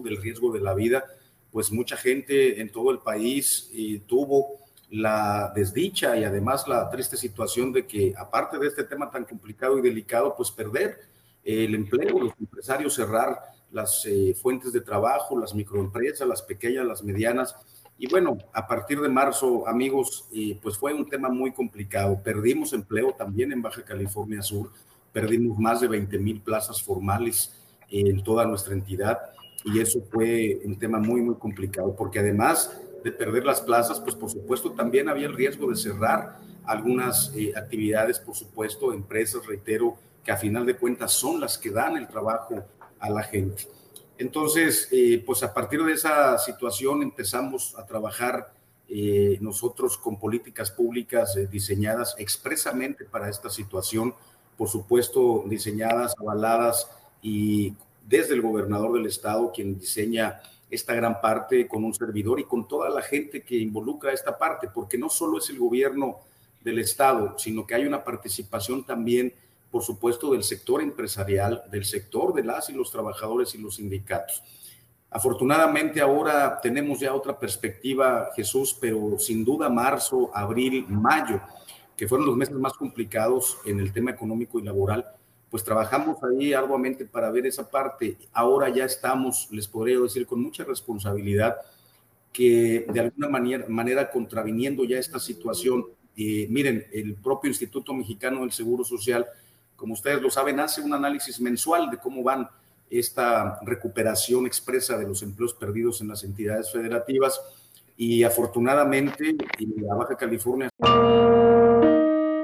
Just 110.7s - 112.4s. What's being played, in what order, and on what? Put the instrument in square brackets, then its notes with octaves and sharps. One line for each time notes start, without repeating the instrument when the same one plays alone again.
[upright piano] E1 D6 F7 [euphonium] A#3
[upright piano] D#4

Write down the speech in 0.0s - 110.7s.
del riesgo de la vida, pues mucha gente en todo el país tuvo la desdicha y además la triste situación de que, aparte de este tema tan complicado y delicado, pues perder el empleo, los empresarios cerrar las eh, fuentes de trabajo, las microempresas, las pequeñas, las medianas. Y bueno, a partir de marzo, amigos, eh, pues fue un tema muy complicado. Perdimos empleo también en Baja California Sur perdimos más de 20 mil plazas formales en toda nuestra entidad y eso fue un tema muy, muy complicado, porque además de perder las plazas, pues por supuesto también había el riesgo de cerrar algunas eh, actividades, por supuesto, empresas, reitero, que a final de cuentas son las que dan el trabajo a la gente. Entonces, eh, pues a partir de esa situación empezamos a trabajar eh, nosotros con políticas públicas diseñadas expresamente para esta situación por supuesto diseñadas, avaladas y desde el gobernador del estado, quien diseña esta gran parte con un servidor y con toda la gente que involucra esta parte, porque no solo es el gobierno del estado, sino que hay una participación también, por supuesto, del sector empresarial, del sector de las y los trabajadores y los sindicatos. Afortunadamente ahora tenemos ya otra perspectiva, Jesús, pero sin duda marzo, abril, mayo, que fueron los meses más complicados en el tema económico y laboral, pues trabajamos ahí arduamente para ver esa parte. Ahora ya estamos, les podría decir con mucha responsabilidad, que de alguna manera, manera contraviniendo ya esta situación, eh, miren, el propio Instituto Mexicano del Seguro Social, como ustedes lo saben, hace un análisis mensual de cómo van esta recuperación expresa de los empleos perdidos en las entidades federativas y afortunadamente a Baja California